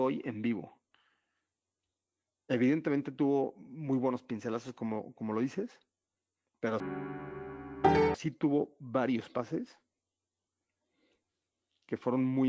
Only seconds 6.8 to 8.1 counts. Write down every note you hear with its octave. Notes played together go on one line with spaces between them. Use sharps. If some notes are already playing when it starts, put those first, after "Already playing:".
Already playing: D2 C#3 G3 F#4
E2 D3 G3 G4
A4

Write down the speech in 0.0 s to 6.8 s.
hoy en vivo. Evidentemente tuvo muy buenos pincelazos, como, como lo dices, pero